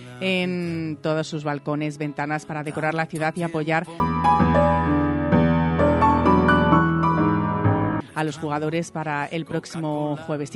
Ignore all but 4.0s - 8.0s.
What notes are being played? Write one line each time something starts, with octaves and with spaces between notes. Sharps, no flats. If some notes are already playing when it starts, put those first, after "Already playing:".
Already playing: E2 B5 D6
G#5 B5
E2
D5
D3
E2
E1 D5
A5 C#6
F#3 B5 D6
D6 F#6
E3 C#6 E6
B5 D6
G#2
A1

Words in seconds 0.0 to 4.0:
en todos sus balcones, ventanas para decorar la ciudad y apoyar